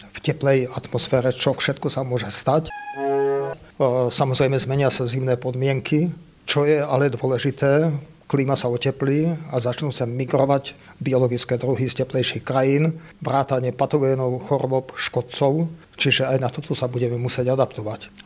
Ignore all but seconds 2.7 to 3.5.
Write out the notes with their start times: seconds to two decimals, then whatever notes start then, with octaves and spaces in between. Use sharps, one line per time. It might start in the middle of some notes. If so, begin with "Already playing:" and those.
Already playing: G#5
2.95 C#3
3.36 E3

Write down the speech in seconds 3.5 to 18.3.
E, samozrejme zmenia sa zimné podmienky, čo je ale dôležité, klíma sa oteplí a začnú sa migrovať biologické druhy z teplejších krajín, vrátanie patogénov, chorob, škodcov, čiže aj na toto sa budeme musieť adaptovať.